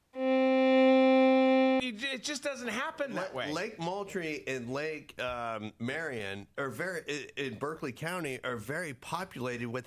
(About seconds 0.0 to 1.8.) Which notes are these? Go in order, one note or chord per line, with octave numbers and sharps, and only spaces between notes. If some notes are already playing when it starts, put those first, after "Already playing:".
C4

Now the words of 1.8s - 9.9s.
You, it just doesn't happen that way. Lake Moultrie and Lake um, Marion are very in Berkeley County are very populated with